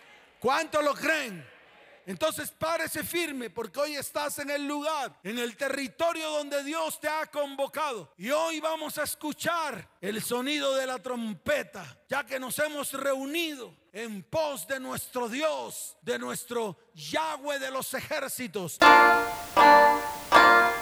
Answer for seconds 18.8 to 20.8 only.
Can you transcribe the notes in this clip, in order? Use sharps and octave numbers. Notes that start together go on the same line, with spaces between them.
A#3 D4 F4
G3 A#3 D4
G3 A#3 F4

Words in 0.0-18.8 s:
¿Cuánto lo creen? Entonces párese firme porque hoy estás en el lugar, en el territorio donde Dios te ha convocado. Y hoy vamos a escuchar el sonido de la trompeta, ya que nos hemos reunido en pos de nuestro Dios, de nuestro Yahweh de los ejércitos.